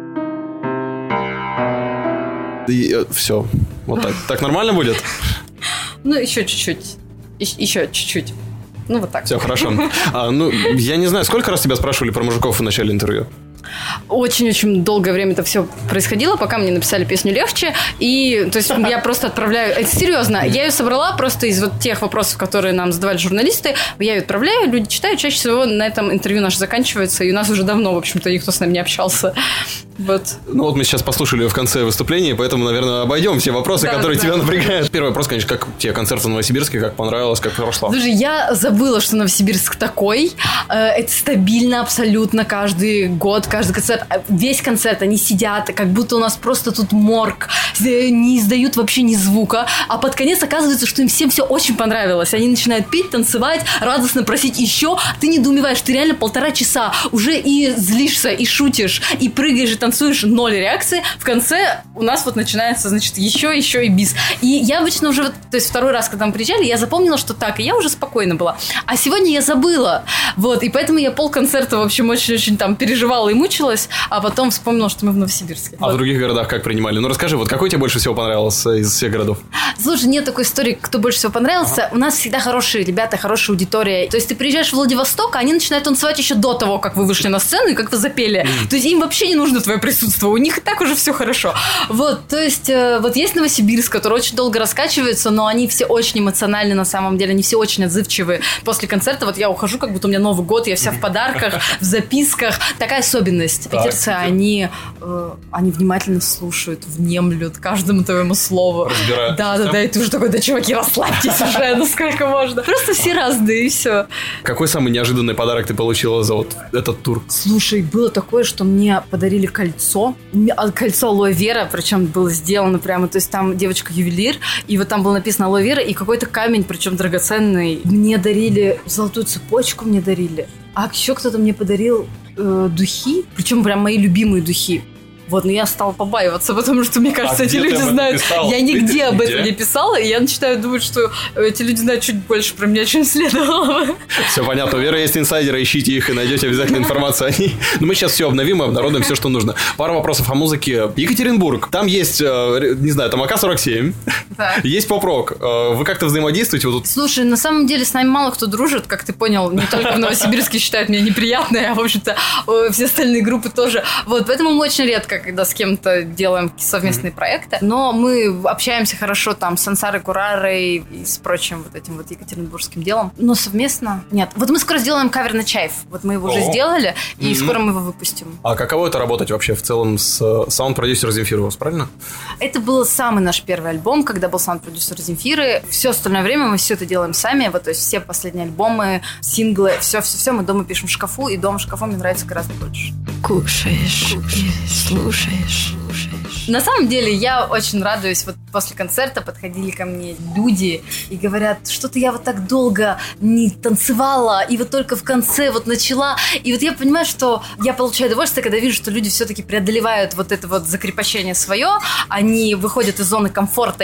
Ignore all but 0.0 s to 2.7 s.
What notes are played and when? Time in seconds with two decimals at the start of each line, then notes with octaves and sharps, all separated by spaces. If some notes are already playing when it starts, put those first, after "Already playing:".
Already playing: C3 E3
0.16 D#4
0.63 C3
1.10 C2
1.57 B2
2.04 E4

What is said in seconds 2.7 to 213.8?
И, все. Вот так. Так нормально будет? Ну, еще чуть-чуть. Ещ- Еще чуть-чуть. Ну, вот так. Все, хорошо. А, ну, я не знаю, сколько раз тебя спрашивали про мужиков в начале интервью? Очень-очень долгое время это все происходило, пока мне написали песню легче. И, то есть, я просто отправляю... Это серьезно. Я ее собрала просто из вот тех вопросов, которые нам задавали журналисты. Я ее отправляю, люди читают. Чаще всего на этом интервью наше заканчивается. И у нас уже давно, в общем-то, никто с нами не общался. Вот. Ну вот мы сейчас послушали ее в конце выступления, поэтому, наверное, обойдем все вопросы, Да, которые да. тебя напрягают. Первый вопрос, конечно, как тебе концерт в Новосибирске, как понравилось, как прошло? Слушай, я забыла, что Новосибирск такой. Э, Это стабильно абсолютно каждый год, каждый концерт. Э, Весь концерт они сидят, как будто у нас просто тут морг. Э, Не издают вообще ни звука. А под конец оказывается, что им всем все очень понравилось. Они начинают петь, танцевать, радостно просить еще. Ты недоумеваешь, ты реально полтора часа уже и злишься, и шутишь, и прыгаешь, и танцуешь, ноль реакции. В конце у нас вот начинается, значит, еще, еще и бис. И я обычно уже, то есть второй раз, когда мы приезжали, я запомнила, что так, и я уже спокойно была. А сегодня я забыла. Вот, и поэтому я полконцерта, в общем, очень-очень там переживала и мучилась, а потом вспомнила, что мы в Новосибирске. А в Вот. других городах как принимали? Ну расскажи, вот какой тебе больше всего понравился из всех городов? Слушай, нет такой истории, кто больше всего понравился. У нас всегда хорошие ребята, хорошая аудитория. То есть ты приезжаешь в Владивосток, а они начинают танцевать еще до того, как вы вышли на сцену и как вы запели. То есть им вообще не нужно твое присутствие. У них и так уже все хорошо. Вот, то есть э, вот есть Новосибирск, который очень долго раскачивается, но они все очень эмоциональны на самом деле. Они все очень отзывчивые. После концерта вот я ухожу, как будто у меня Новый год, я вся в подарках, в записках. Такая особенность. Так. Питерцы, они, э, они внимательно слушают, внемлют каждому твоему слову. Разбирают. Да, да, да, и ты уже такой, да, чуваки, расслабьтесь уже, ну сколько можно. Просто все разные, и все. Какой самый неожиданный подарок ты получила за вот этот тур? Слушай, было такое, что мне подарили кольцо, а, кольцо алоэ вера, причем было сделано прямо, то есть там девочка-ювелир, и вот там было написано алоэ вера, и какой-то камень, причем драгоценный. Мне дарили золотую цепочку, мне дарили. А еще кто-то мне подарил э, духи, причем прям мои любимые духи. Вот, но я стала побаиваться, потому что, мне кажется, А эти ты люди знают. Я нигде об этом Где? не писала, и я начинаю думать, что эти люди знают чуть больше про меня, чем следовало. Все понятно. У Веры есть инсайдеры, ищите их и найдете обязательно информацию о ней. Но мы сейчас все обновим и обнародуем все, что нужно. Пара вопросов о музыке. Екатеринбург. Там есть, э, не знаю, там АК-47. Есть поп-рок. Э, Вы как-то взаимодействуете? Вот тут Слушай, на самом деле с нами мало кто дружит, как ты понял, не только в Новосибирске считают меня неприятной, а, в общем-то, все остальные группы тоже. Вот, поэтому мы очень редко, когда с кем-то делаем совместные проекты, но мы общаемся хорошо там с Сансарой Курарой и с прочим вот этим вот екатеринбургским делом. Но совместно нет. Вот мы скоро сделаем кавер на Чаев. Вот мы его уже О. сделали, и Мгм. скоро мы его выпустим. А каково это работать вообще в целом с э, саунд-продюсером Земфировым, правильно? Это был самый наш первый альбом, когда был саунд-продюсер Земфиры. Все остальное время мы все это делаем сами. Вот, то есть все последние альбомы, синглы, все-все-все мы дома пишем в шкафу, и дома в шкафу мне нравится гораздо больше. Кушаешь, слушаешь, слушаешь. На самом деле я очень радуюсь. Вот после концерта подходили ко мне люди и говорят, что-то я вот так долго не танцевала, и вот только в конце вот начала. И вот я понимаю, что я получаю удовольствие, когда вижу, что люди все-таки преодолевают вот это вот закрепощение свое, они выходят из зоны комфорта.